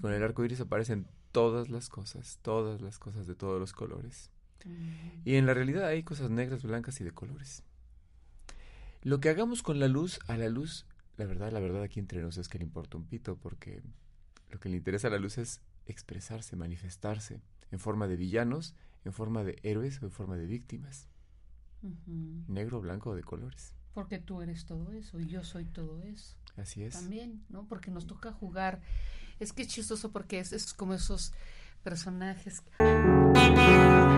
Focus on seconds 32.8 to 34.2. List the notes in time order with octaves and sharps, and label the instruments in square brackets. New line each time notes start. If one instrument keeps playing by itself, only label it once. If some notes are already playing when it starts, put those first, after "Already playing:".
Already playing: [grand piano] D#2 [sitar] A3
[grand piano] C#3 F#3
[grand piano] D#2 [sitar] B3
[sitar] B3
[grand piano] C#3 F#3
C#3